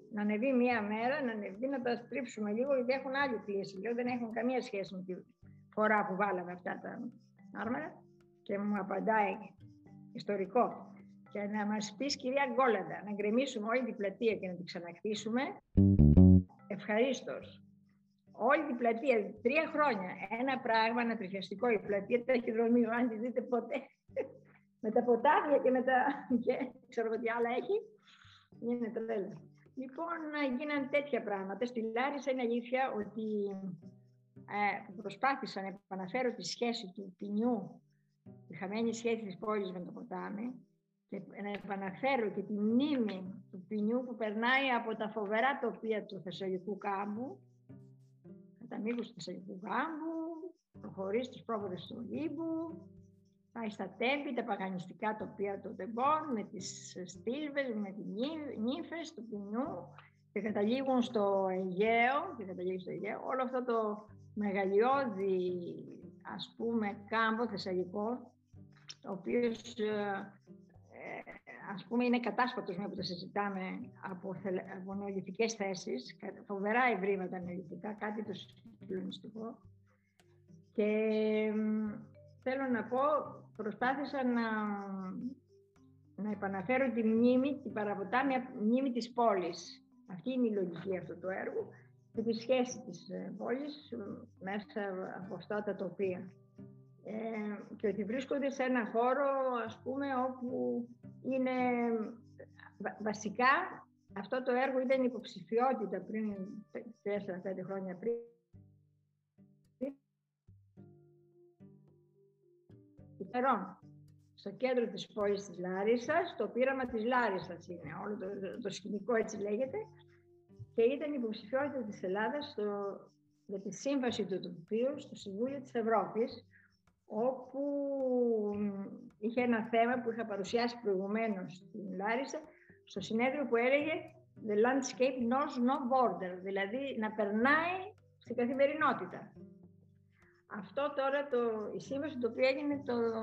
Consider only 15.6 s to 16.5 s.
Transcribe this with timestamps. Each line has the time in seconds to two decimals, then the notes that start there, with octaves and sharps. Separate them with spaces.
15.77 G2
15.99 D2
16.17 F#2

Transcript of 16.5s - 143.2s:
ευχαρίστως. Όλη την πλατεία, τρία χρόνια, ένα πράγμα ανατριχιαστικό, η πλατεία ταχυδρομείου, αν τη δείτε ποτέ, με τα ποτάμια και με τα... και ξέρω τι άλλα έχει, είναι τρέλα. Λοιπόν, γίνανε τέτοια πράγματα. Στη Λάρισα είναι αλήθεια ότι ε, προσπάθησα να επαναφέρω τη σχέση του ποινιού, τη χαμένη σχέση της πόλης με το ποτάμι, και να επαναφέρω και τη μνήμη του ποινιού που περνάει από τα φοβερά τοπία του Θεσσαλικού κάμπου, τα μήκους του Θεσσαλικού κάμπου, προχωρεί στους πρόποδες του Λίμπου, πάει στα τέμπη, τα παγανιστικά τοπία των τεμπών, με τις στήλβες, με τις νύφες του ποινιού και καταλήγουν στο Αιγαίο, και καταλήγουν στο Αιγαίο, όλο αυτό το μεγαλειώδη, ας πούμε, κάμπο θεσσαλικό, ο οποίος ε, ας πούμε, είναι κατάσπατος με που το συζητάμε από, από νεολιθικές θέσεις, φοβερά ευρήματα νεολιθικά, κάτι το συγκλονιστικό. Και θέλω να πω, προσπάθησα να, να επαναφέρω τη μνήμη, την παραποτάμια μνήμη της πόλης. Αυτή είναι η λογική αυτού του έργου και τη σχέση της ε, πόλης μέσα από αυτά τα τοπία. Ε, και ότι βρίσκονται σε ένα χώρο, ας πούμε, όπου είναι βασικά αυτό το έργο ήταν υποψηφιότητα πριν 4-5 χρόνια πριν. Στο κέντρο της πόλης της Λάρισας, το πείραμα της Λάρισας είναι, όλο το, σκηνικό έτσι λέγεται, και ήταν υποψηφιότητα της Ελλάδας στο, για τη σύμβαση του τοπίου στο Συμβούλιο της Ευρώπης, όπου είχε ένα θέμα που είχα παρουσιάσει προηγουμένως στην Λάρισα, στο συνέδριο που έλεγε The landscape knows no border, δηλαδή να περνάει στην καθημερινότητα. Αυτό τώρα το, η σύμβαση το οποίο έγινε το,